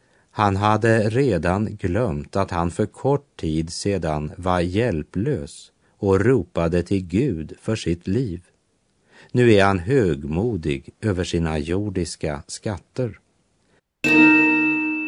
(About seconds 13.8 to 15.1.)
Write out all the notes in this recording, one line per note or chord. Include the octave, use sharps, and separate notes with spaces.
D#4 A#4 A#5 E7